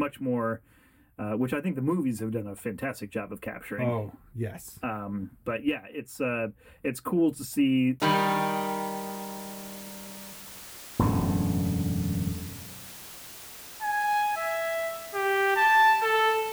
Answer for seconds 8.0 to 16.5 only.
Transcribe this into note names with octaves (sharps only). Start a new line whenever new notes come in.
D#3 G3 D#4
E1 F#2 A2 D3
G#5
E5
G4
A5
A4